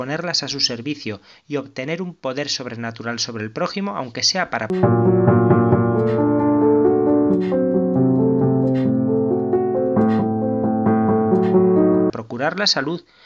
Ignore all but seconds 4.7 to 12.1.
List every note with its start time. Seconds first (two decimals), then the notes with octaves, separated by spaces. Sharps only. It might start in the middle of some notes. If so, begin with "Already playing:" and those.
Already playing: F#3
4.83 A#2
5.05 F#3
5.27 A#2
5.50 A#2
5.72 A#2
5.95 A3
6.18 D4
6.39 D4
6.61 A3
6.85 F#4
7.06 D4
7.29 F#3
7.52 C4
7.74 F#3
7.95 C3
8.18 A3
8.41 C3
8.63 C4
8.85 A2
9.08 A3
9.31 F#4
9.53 F#4
9.75 C4
9.96 A2
10.19 A2
10.42 C4
10.64 A2
10.86 A2
11.08 A2
11.31 F#3
11.54 F#3
11.76 D#4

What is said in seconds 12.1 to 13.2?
procurar la salud,